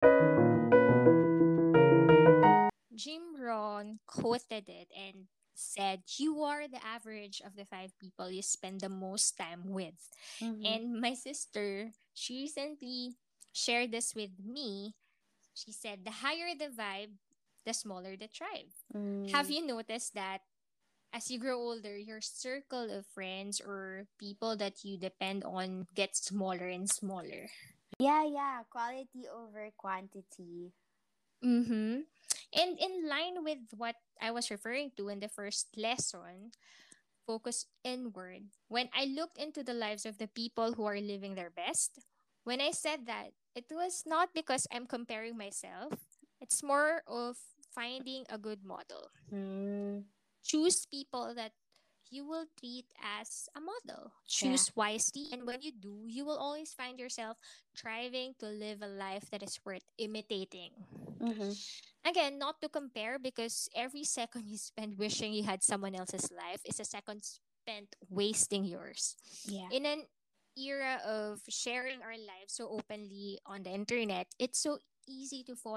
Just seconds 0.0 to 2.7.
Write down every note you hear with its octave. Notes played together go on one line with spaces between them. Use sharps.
C#4 B4 D#5
D#3
A#2
A#2
C#4 B4
B2
E3 B4
E3
E3
E3
C#3 A#4
E3
D#3 A#4
D#3 B4
G#3 F#5 A#5